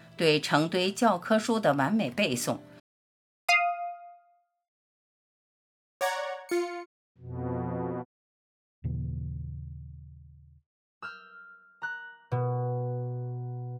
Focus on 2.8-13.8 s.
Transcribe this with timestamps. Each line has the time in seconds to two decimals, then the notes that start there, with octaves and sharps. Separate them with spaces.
3.49 F5 D#6
6.01 C#5 D5 F#5 A#5 G#6
6.49 F4 C#7
7.18 F2 B2
8.84 D#2 A#2 C#3 E3
11.02 E6 F6 G6
11.82 A#5 F#6
12.32 B2